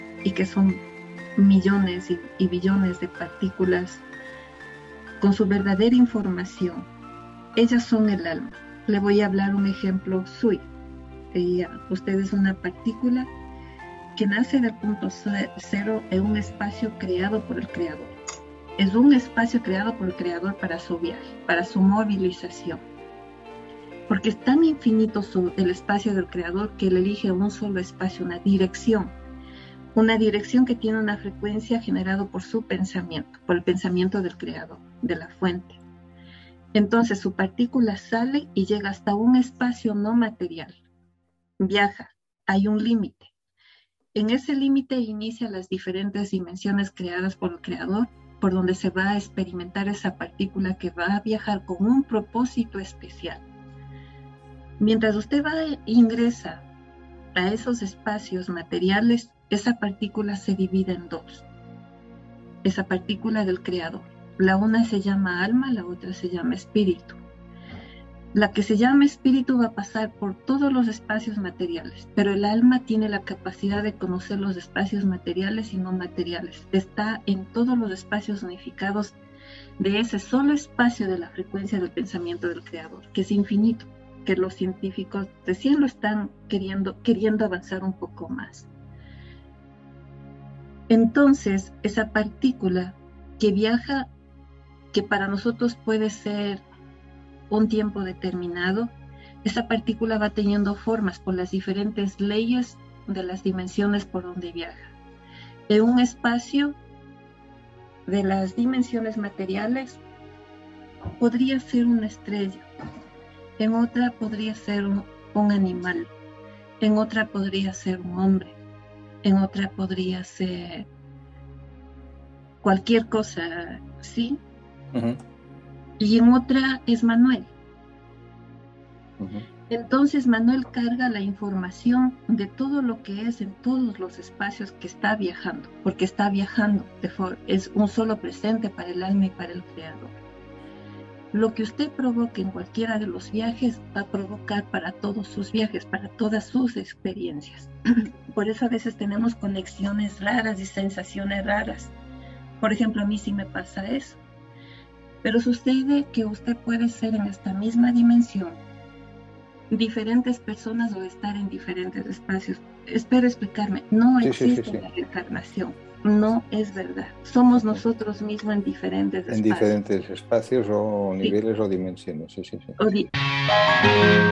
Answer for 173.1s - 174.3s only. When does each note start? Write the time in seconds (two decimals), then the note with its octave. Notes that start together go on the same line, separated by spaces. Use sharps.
173.15 C#3
173.49 A4 D#5 F#5 G#5 C6
173.67 C3 F#3 A#5 C#6 G#6
173.83 G#2 D#4 F5 D#7
174.02 F3 G6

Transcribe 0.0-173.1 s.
y que son millones y, billones de partículas con su verdadera información, ellas son el alma. Le voy a hablar un ejemplo suyo. usted es una partícula que nace del punto cero en un espacio creado por el creador. Es un espacio creado por el creador para su viaje, para su movilización. Porque es tan infinito el espacio del creador que él elige un solo espacio, una dirección. Una dirección que tiene una frecuencia generada por su pensamiento, por el pensamiento del creador, de la fuente. Entonces su partícula sale y llega hasta un espacio no material. Viaja, hay un límite en ese límite inicia las diferentes dimensiones creadas por el creador, por donde se va a experimentar esa partícula que va a viajar con un propósito especial. Mientras usted va ingresa a esos espacios materiales, esa partícula se divide en dos. Esa partícula del creador. La una se llama alma, la otra se llama espíritu. La que se llama espíritu va a pasar por todos los espacios materiales, pero el alma tiene la capacidad de conocer los espacios materiales y no materiales. Está en todos los espacios unificados de ese solo espacio de la frecuencia del pensamiento del creador, que es infinito, que los científicos recién lo están queriendo, queriendo avanzar un poco más. Entonces, esa partícula que viaja, que para nosotros puede ser un tiempo determinado, esa partícula va teniendo formas por las diferentes leyes de las dimensiones por donde viaja. En un espacio de las dimensiones materiales podría ser una estrella, en otra podría ser un, animal, en otra podría ser un hombre, en otra podría ser cualquier cosa, ¿sí? y en otra es Manuel. Entonces Manuel carga la información de todo lo que es en todos los espacios que está viajando, porque está viajando, es un solo presente para el alma y para el creador. Lo que usted provoque en cualquiera de los viajes va a provocar para todos sus viajes, para todas sus experiencias. Por eso a veces tenemos conexiones raras y sensaciones raras. Por ejemplo, a mí sí me pasa eso pero sucede que usted puede ser en esta misma dimensión diferentes personas o estar en diferentes espacios. Espero explicarme, no existe la reencarnación, no es verdad. Somos nosotros mismos en diferentes espacios. En diferentes espacios o niveles o dimensiones, sí, sí, sí.